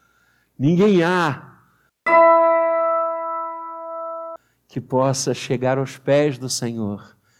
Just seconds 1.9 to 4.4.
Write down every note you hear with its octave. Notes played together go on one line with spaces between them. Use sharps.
E4 E5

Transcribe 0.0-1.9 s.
Ninguém há